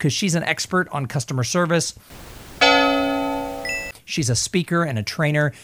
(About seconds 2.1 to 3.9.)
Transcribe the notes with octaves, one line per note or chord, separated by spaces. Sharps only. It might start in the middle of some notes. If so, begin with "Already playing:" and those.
C#4 B4 C#5 E5 G5 A5
B6 E7